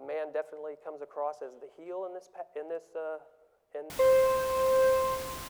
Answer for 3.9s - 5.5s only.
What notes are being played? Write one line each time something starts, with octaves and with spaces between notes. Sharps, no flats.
C5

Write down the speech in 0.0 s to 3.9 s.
man definitely comes across as the heel in this, in this, uh, in